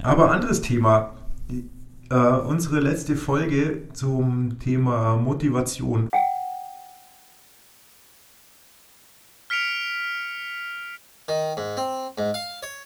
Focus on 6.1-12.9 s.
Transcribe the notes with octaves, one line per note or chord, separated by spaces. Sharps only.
F#5 G5
F6 B6 C#7 D7 F7
D#3
G#2
C4
G#2
F5
C#5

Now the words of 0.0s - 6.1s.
Aber anderes Thema. Äh, unsere letzte Folge zum Thema Motivation.